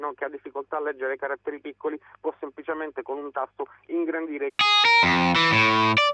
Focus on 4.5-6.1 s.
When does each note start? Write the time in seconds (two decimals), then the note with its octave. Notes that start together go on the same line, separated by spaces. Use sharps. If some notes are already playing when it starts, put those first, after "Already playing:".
4.61 G#4
4.85 A#4
5.03 F2
5.36 E3
5.52 A2
5.98 D5